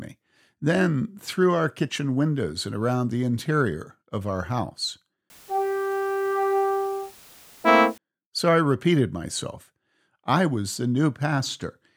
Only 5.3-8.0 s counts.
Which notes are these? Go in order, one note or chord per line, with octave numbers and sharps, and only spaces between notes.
G4
A3 A#3 C4 E4